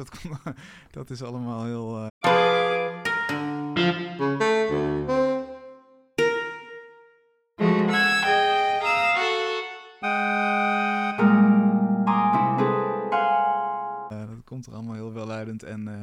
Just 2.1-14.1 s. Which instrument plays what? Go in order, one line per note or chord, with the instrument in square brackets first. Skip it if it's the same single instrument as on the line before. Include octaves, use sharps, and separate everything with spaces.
[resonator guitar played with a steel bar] F3 B4 [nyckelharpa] G#4 D6 [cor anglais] F5
[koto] A#4
D3
[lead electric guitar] F3
[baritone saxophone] C#3
A3
D2
C4
[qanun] A#4
[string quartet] F3 G#3 A3 F#4
F#5 E6 G#6
G#4 D#5 G5
F5 A#5 D#6 E6
F#4 A4
[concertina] G#3 F#5 G5 D#6
[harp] A#2 G3 G#3 E4 A#4 G5
G#5 A#5 C6 D6 D#6
C3 C4 E4
C4 E4 G#4 A4 B4
F5 F#5 G#5 C6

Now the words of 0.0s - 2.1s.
Dat, komt, dat, is allemaal heel,